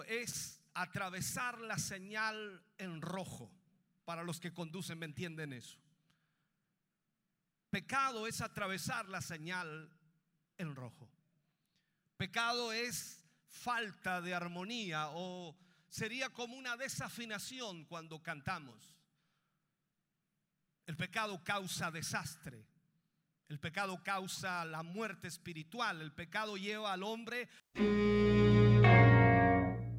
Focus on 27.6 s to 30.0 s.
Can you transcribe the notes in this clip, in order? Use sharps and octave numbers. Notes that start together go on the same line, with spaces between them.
A#1 G#3
F#2 A#3 F#4